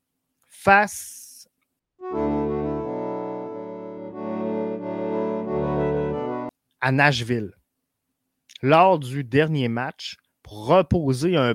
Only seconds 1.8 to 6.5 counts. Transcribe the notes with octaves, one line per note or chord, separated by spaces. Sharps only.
F#4
D2 D3 A3 D4 E4 A4
E4 A4
D4 F#4
E4 A4
B2 F#3 B3 D4
A2 F#3 D4
A2 F#3 A3 D4 F#4
D4
A2 F#3 A3 D4
E4
D2 D3 F#3 A3 D4 F#4
F#4 B4
B4 E5
B4 E5
B2 B3 D4 A4 D5
F#4 B4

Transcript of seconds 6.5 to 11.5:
à Nashville lors du dernier match pour reposer un